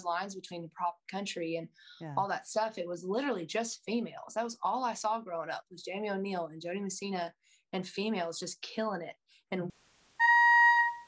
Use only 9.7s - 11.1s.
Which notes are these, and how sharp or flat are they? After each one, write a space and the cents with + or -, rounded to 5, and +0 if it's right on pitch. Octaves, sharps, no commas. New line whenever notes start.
A#5 +30